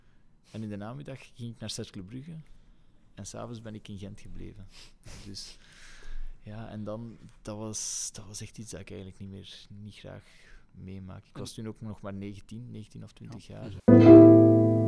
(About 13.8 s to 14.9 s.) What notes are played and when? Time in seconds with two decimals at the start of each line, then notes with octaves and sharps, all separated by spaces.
13.88 A2 B3
14.06 E4 G4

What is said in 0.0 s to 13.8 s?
En in de namiddag ging ik naar Cercle Brugge. En s'avonds ben ik in Gent gebleven. Dus ja, en dan, dat was, dat was echt iets dat ik eigenlijk niet meer niet graag meemaak. Ik was toen ook nog maar 19, 19 of 20 jaar.